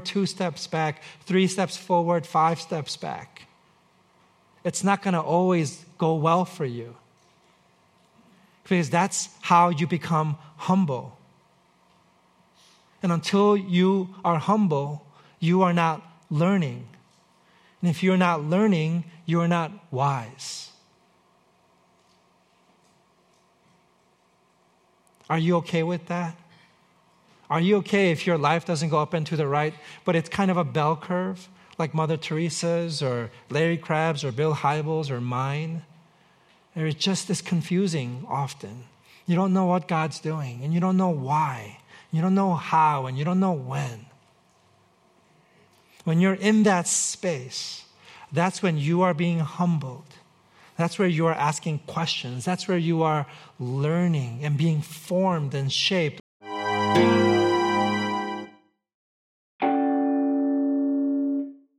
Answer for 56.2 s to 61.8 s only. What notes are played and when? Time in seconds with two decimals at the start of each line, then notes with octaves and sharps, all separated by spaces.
56.40 G#2 G5 B5
56.95 F3 A#3
59.62 C#4 F4 A4 D5 F#5 G5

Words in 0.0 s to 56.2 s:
two steps back, three steps forward, five steps back. It's not going to always go well for you because that's how you become humble. And until you are humble, you are not learning. And if you're not learning, you are not wise. Are you okay with that? Are you okay if your life doesn't go up and to the right, but it's kind of a bell curve, like Mother Teresa's or Larry Crabb's or Bill Hybels or mine? It just is confusing often. You don't know what God's doing, and you don't know why. You don't know how and you don't know when. When you're in that space, that's when you are being humbled. That's where you are asking questions. That's where you are learning and being formed and shaped